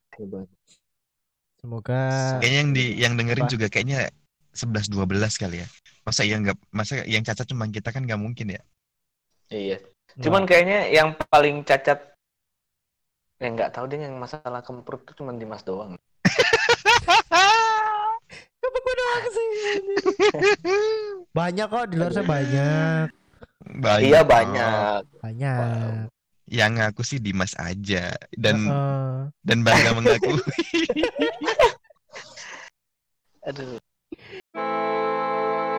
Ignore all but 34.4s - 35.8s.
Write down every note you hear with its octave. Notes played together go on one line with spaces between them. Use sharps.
E3 A3 C4 E4 A4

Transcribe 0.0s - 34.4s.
Hebat. semoga Kayaknya yang di yang dengerin Apa? juga kayaknya 11 12 kali ya. Masa yang enggak masa yang cacat cuma kita kan nggak mungkin ya. Iya. Cuman kayaknya yang paling cacat yang nggak tahu deh yang masalah kemprut itu cuma Dimas doang. Kenapa gue doang sih? Banyak kok di luar sana banyak. Banyak. iya banyak. Banyak. Yang ngaku sih Dimas aja dan Heeh. dan bangga mengaku. Aduh.